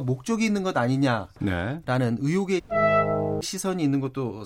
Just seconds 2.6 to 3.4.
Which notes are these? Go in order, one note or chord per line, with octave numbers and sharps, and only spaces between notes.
G#2 D#3 G#3 E5